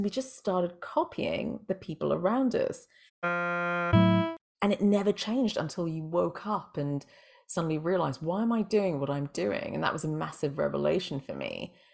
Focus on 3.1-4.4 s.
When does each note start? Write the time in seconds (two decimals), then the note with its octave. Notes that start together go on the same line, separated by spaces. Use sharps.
3.23 F3
3.93 A2 F#3 A3 E4